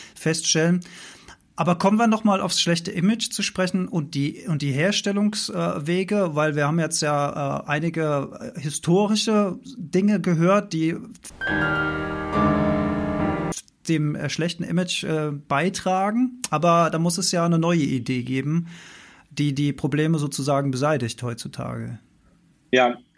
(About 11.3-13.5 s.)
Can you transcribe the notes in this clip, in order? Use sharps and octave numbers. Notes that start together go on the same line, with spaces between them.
G6
D#2 D#3 G3 G#6
F6
F6
F1 D#2 D3 G#3 D6
F1 F2 D#3 G3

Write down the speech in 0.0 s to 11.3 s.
feststellen. Aber kommen wir noch mal aufs schlechte Image zu sprechen und die und die Herstellungswege, weil wir haben jetzt ja äh, einige äh, historische Dinge gehört, die